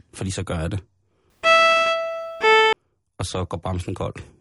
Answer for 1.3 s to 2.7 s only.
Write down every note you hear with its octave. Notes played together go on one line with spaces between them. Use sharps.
E5
A4